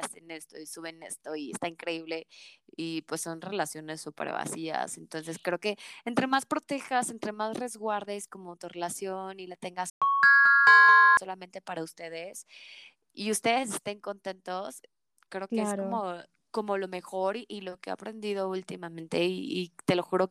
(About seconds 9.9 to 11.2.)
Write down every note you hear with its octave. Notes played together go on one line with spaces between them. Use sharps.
C#6
F6 G#6
F6
C6 G#6
C6